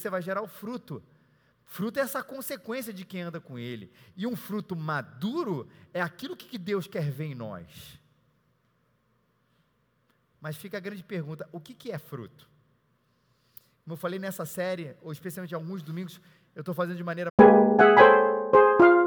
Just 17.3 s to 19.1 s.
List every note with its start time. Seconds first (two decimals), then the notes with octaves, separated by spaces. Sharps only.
17.39 G#3 A#3 G4 B4 G#5
17.79 G#4 E5 F#5 G#5
17.97 A4 C5 C#5 G5 G#5 B5
18.53 G#4 C5
18.80 F4 F5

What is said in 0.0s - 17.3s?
você vai gerar o fruto. Fruto é essa consequência de quem anda com ele. E um fruto maduro é aquilo que Deus quer ver em nós. Mas fica a grande pergunta: o que, é fruto? Como eu falei nessa série, ou especialmente alguns domingos, eu estou fazendo de maneira